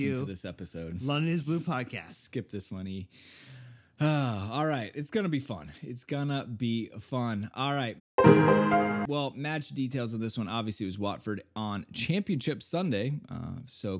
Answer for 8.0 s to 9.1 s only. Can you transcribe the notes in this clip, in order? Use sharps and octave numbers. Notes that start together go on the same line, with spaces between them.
C5
G#2 D#3 G#3 A#4
C5
F5